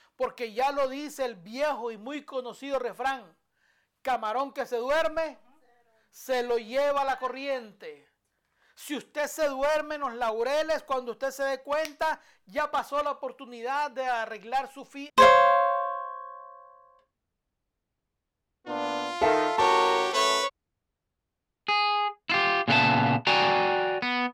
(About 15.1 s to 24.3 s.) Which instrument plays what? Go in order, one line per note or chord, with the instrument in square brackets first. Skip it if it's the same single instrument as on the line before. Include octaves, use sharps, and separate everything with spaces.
[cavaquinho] C5 C#5 F5
[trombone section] A#2 B3 D4 [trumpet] F4
[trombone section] D#3 [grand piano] A4 E5 F5
[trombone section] A1 F#4 A#4 [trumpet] G4 [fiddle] C#5 [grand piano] A5
[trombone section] F#2 A3 [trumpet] B4 [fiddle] C#5
[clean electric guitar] G#4
E4 F4 G4
A#2 C#3 B3 A#4 E5 A5
F#4 D5 G5 G#5 A#5
B3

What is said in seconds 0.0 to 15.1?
porque ya lo dice el viejo y muy conocido refrán, camarón que se duerme, se lo lleva la corriente. Si usted se duerme en los laureles, cuando usted se dé cuenta, ya pasó la oportunidad de arreglar su,